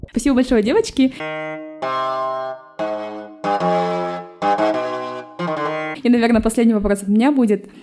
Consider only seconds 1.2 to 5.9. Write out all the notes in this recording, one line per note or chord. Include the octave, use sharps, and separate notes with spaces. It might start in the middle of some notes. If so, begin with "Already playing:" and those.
Already playing: D#3
C3
G#2
G2
F2
G2
G#2
B2
F3
D#3
D3
D#3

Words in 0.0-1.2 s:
Спасибо большое, девочки.